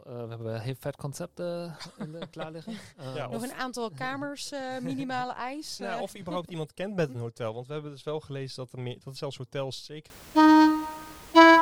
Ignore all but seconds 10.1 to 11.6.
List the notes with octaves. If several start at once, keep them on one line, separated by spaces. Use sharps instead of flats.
D#4
E4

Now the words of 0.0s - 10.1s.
eh, we hebben heel vet concept eh, in de- klaar liggen. Eh, Ja, Nog een aantal kamers, eh, minimale eis. Ja, eh. of überhaupt iemand kent met een hotel. Want we hebben dus wel gelezen dat er, meer, dat er zelfs hotels, zeker